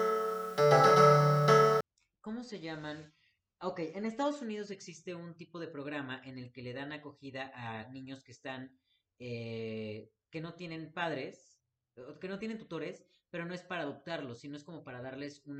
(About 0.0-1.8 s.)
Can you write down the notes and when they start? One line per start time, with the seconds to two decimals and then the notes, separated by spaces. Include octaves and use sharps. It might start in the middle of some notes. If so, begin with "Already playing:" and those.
Already playing: F#3 A3
0.58 D3
0.71 C3 E3
0.84 D3 F#3
0.96 D3 F#3
1.48 F#3 A3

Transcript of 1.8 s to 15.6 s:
¿cómo se llaman? Ok, en Estados Unidos existe un tipo de programa en el que le dan acogida a niños que están, eh, que no tienen padres, que no tienen tutores, pero no es para adoptarlos, sino es como para darles un